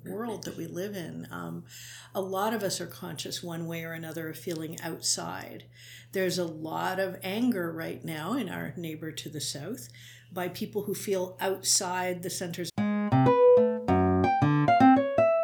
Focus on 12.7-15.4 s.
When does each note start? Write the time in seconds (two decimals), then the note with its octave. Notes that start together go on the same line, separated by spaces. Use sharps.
12.78 G#3
13.12 C3
13.26 B4
13.57 A3
13.88 F#2
14.24 G5
14.42 D3
14.68 F5
14.80 C4
14.96 C#5
15.18 E5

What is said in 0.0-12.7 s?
world that we live in. Um, a lot of us are conscious one way or another of feeling outside. There's a lot of anger right now in our neighbor to the south by people who feel outside the centers